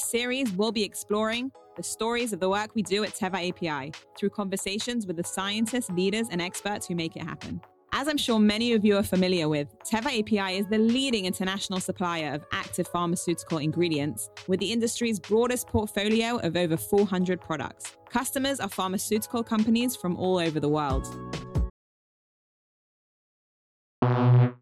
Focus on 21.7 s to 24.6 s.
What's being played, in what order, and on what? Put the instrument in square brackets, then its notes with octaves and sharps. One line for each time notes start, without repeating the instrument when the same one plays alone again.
[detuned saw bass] B2